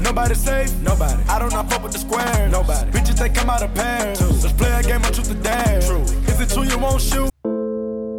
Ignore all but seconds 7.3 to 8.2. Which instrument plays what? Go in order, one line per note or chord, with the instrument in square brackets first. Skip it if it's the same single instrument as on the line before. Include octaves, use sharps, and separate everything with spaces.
[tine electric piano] A3 E4 A4 C5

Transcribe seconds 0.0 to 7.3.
Nobody safe, nobody. I do not know, fuck with the square, nobody. Bitches they come out of pairs. Let's play a game of truth or dare. True. Is it true you won't shoot?